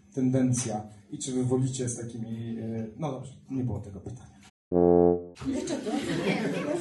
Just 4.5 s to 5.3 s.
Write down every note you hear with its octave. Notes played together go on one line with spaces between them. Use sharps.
F2